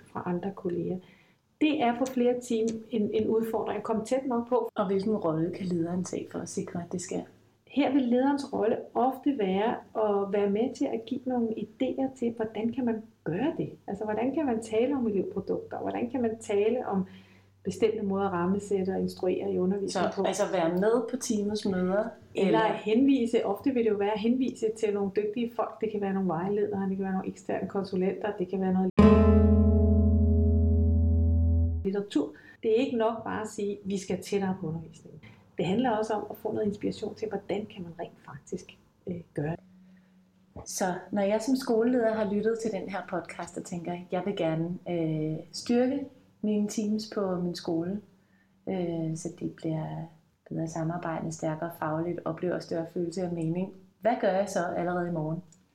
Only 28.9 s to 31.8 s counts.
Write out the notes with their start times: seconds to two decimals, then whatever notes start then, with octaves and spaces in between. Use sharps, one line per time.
28.99 E2 G#3 A3